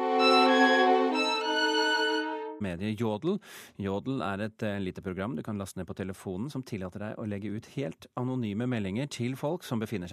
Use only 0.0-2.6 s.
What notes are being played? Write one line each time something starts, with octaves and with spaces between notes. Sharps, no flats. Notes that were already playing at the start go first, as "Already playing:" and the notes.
Already playing: C4 F#4 A4
E6
G#6
D#4 A4 E6
F#6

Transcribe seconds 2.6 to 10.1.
mediet Jodel. Jodel er et eh, lite program du kan laste ned på telefonen som tillater deg å legge ut helt anonyme meldinger til folk som befinner